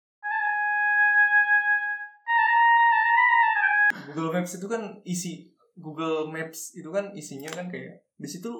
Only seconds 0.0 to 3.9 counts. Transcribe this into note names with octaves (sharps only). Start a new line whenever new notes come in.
G#5
A5
G#5
A#5
A5
A#5
A#5
A5
A#5
B5
A#5
A5
G#5
G5
G#5